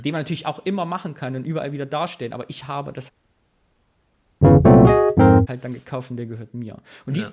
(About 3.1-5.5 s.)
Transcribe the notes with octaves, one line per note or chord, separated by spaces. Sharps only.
G1 E2 C#3 E3
C2 A#2 F#3 A3 B3 C4
F#4 G#4 D#5
F2 G#2 C4 A#4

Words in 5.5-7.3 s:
halt dann gekauft und der gehört mir. Und dieses Ja.